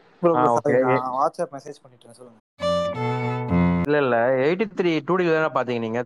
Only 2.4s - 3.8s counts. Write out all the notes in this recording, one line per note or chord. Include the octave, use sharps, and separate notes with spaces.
F2 D5
B2 A4
F2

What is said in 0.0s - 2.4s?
சாரி நான் வாட்ஸ்அப் மெசேஜ் பண்ணிட்டேன். சொல்லுங்க.